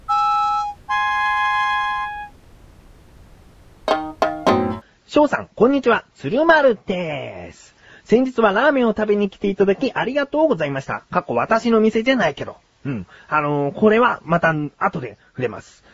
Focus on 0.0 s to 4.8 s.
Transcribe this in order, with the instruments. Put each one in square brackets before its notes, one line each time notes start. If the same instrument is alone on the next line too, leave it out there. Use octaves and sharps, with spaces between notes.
[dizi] G#5 [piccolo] E6
[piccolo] G#5 [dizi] C6
[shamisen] D#3 D#4
[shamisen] D#3 [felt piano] F5
[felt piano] F#2 A2 [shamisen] B3 C4 D#4